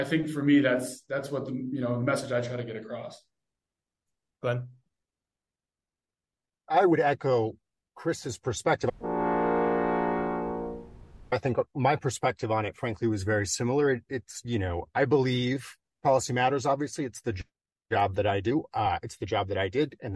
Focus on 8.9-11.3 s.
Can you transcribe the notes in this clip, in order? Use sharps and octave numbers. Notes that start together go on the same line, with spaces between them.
F3 A#3 D4 F#4 G#4 A#4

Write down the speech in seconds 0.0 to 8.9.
I think for me that's that's what the you know the message I try to get across. Glenn, I would echo Chris's perspective.